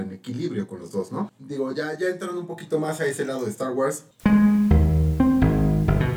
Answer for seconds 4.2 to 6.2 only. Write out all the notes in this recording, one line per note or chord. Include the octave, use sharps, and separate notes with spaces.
G#3
D#2
C4
G#1
G1
B2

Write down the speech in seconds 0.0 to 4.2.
en equilibrio con los dos, ¿no? Digo, ya, ya entrando un poquito más a ese lado de Star Wars,